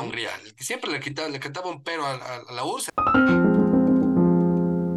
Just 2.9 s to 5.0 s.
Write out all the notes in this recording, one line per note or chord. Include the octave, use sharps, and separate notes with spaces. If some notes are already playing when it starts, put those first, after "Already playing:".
D#6
E6
C4 F6
F3
G#3
G#3
C4
C4
C4
F3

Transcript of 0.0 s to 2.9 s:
-huh. Hungría. El que siempre le quitaba, le quitaba un pero a, a, a la URSS